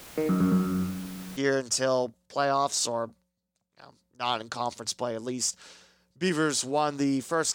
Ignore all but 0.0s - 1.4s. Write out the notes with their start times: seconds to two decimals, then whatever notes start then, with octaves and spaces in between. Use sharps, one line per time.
0.18 D#3
0.29 F#2
0.40 F#2
0.52 F#2